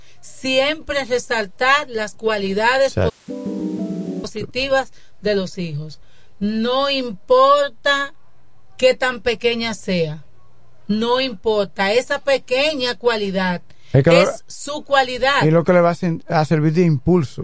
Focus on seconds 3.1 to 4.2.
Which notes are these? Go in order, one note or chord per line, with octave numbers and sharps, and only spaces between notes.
G#3 C4 D4 B4 D5
G3 G#3 B3 D#4 G#4 A#4
F#3 G#3 D#4 G#4
F#3 G3 A3 E5
F3
C#4 F#4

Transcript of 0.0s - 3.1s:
siempre resaltar las cualidades Exacto.